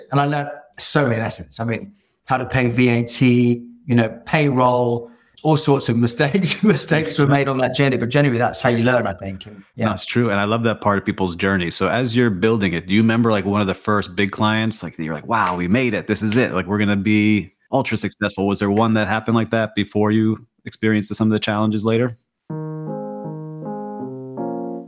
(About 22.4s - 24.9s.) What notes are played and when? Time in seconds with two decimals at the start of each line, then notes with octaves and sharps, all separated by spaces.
22.50 D#3
22.87 G#3 C4
23.24 D#3
23.62 G#3 C4
24.00 C3
24.37 F3 A#3 C#4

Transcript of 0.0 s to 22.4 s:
And I learned so many lessons. I mean, how to pay VAT, you know, payroll, all sorts of mistakes. mistakes were made on that journey, but generally that's how you learn, I think. And, yeah, that's true. And I love that part of people's journey. So as you're building it, do you remember like one of the first big clients? Like you're like, wow, we made it. This is it. Like we're gonna be ultra successful. Was there one that happened like that before you experienced some of the challenges later?